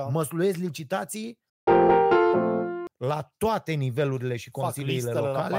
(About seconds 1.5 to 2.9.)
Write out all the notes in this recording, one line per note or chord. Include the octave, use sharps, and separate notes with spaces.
A#2 F3 A3 C4 G4 A#4
G4 A#4
F4 A4
A#2 F3 A3 C4 F4